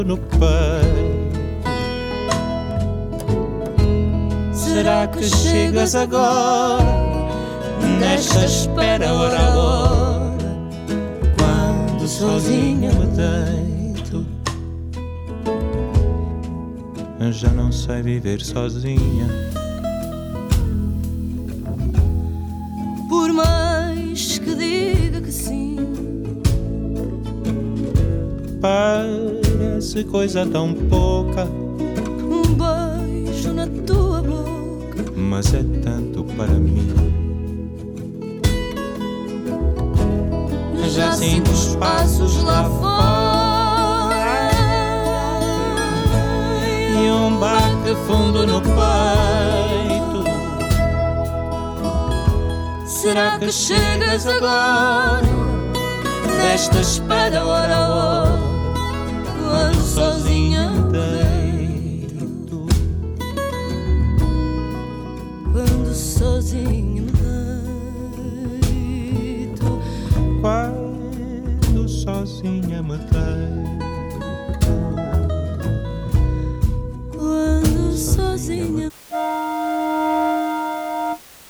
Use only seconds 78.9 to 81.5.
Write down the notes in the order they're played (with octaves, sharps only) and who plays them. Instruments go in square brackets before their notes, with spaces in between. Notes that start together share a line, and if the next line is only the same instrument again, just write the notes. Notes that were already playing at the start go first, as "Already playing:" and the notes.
[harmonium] D#4 F5